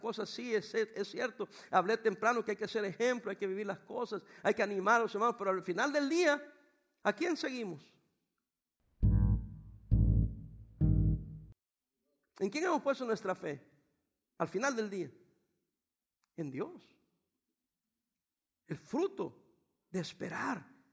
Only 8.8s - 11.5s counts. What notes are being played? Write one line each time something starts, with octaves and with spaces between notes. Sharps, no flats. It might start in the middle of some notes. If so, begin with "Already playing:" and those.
A1 G2 D#3
A1 G2 D#3
A1 G2 D#3